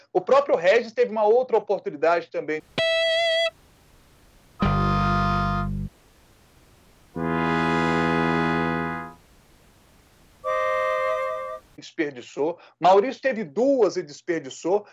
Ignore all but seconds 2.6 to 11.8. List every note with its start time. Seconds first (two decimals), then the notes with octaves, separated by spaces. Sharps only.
2.79 E5
4.62 G1 G3 A#3 F4 D#6
7.17 E2 F4 G#4 B4
10.43 C5 D#5 D6